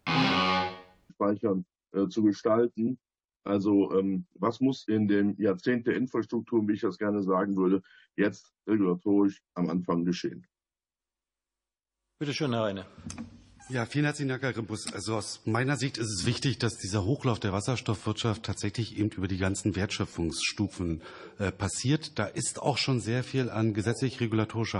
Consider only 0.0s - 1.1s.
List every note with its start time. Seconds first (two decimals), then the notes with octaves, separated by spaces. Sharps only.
0.08 E2
0.15 C3
0.22 G3
0.29 F#2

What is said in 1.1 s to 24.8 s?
Speichern äh, zu gestalten. Also was muss in dem Jahrzehnt der Infrastruktur, wie ich das gerne sagen würde, jetzt regulatorisch am Anfang geschehen? Bitte schön, Herr Heine. Ja, vielen herzlichen Dank, Herr Grimpus. Also aus meiner Sicht ist es wichtig, dass dieser Hochlauf der Wasserstoffwirtschaft tatsächlich eben über die ganzen Wertschöpfungsstufen äh, passiert. Da ist auch schon sehr viel an gesetzlich-regulatorischer